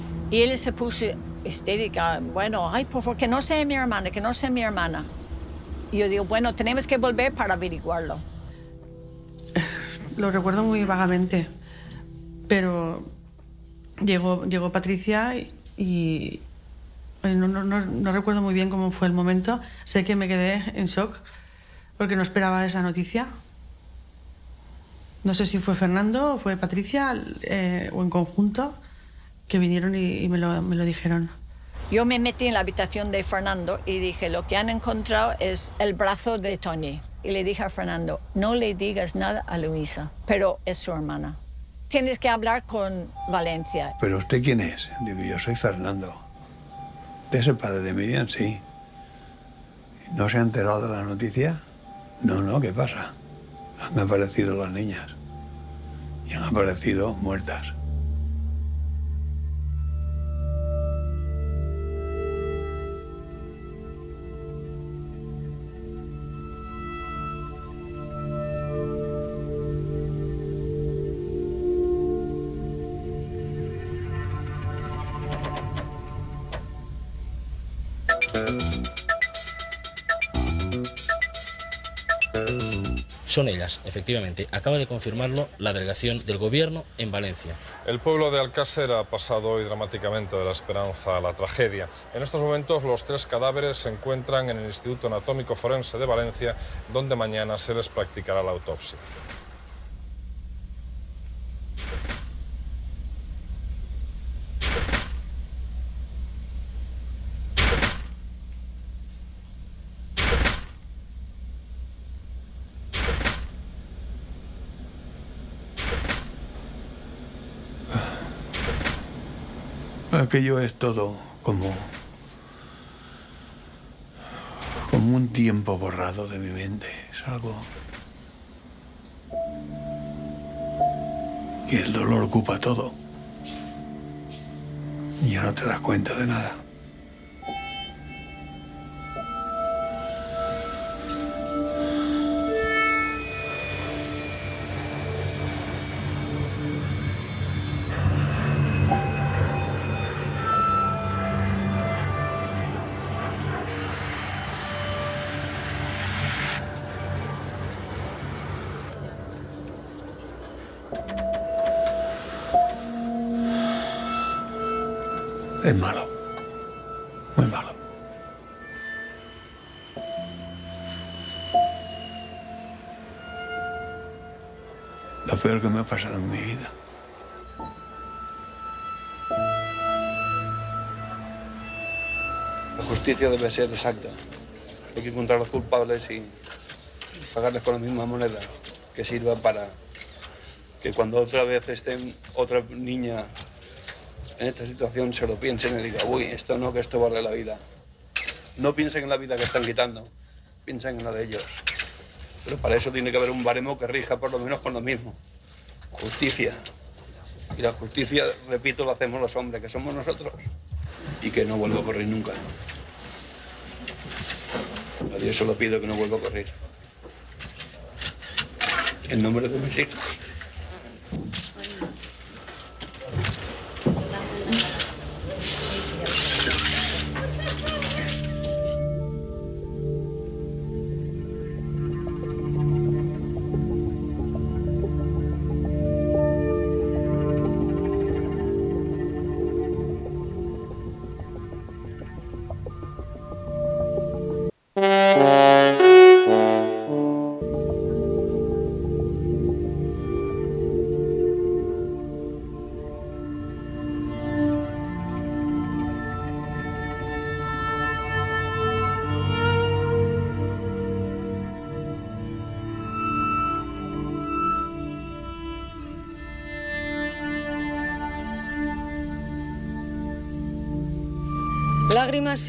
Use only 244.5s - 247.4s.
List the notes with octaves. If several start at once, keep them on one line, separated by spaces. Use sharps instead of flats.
G3
C#3
F#4
A2
D3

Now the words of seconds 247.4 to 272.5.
Lágrimas